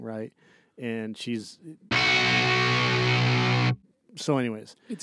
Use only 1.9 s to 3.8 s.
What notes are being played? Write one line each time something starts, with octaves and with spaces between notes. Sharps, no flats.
B1 F#4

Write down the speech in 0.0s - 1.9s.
right? And she's